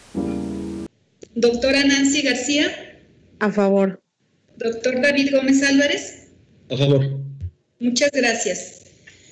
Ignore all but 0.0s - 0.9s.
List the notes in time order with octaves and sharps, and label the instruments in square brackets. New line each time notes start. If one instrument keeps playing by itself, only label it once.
[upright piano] E2 C#3 E3 G3 A#3